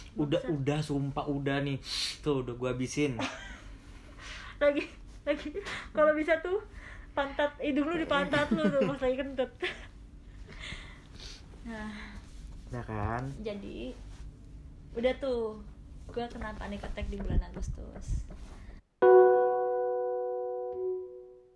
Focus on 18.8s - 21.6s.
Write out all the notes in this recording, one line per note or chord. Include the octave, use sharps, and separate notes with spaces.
F#4 B4